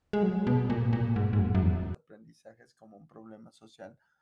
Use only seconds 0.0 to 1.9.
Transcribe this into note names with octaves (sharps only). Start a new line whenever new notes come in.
G#3
F#3
B2
A#2
A#2
G#2
G#2
F#2
F#2
E2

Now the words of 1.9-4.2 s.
aprendizajes como un problema social,